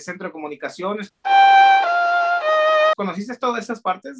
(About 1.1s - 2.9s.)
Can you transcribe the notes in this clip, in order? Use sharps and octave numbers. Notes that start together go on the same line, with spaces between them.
G5
F5
D#5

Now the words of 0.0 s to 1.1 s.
centro de comunicaciones.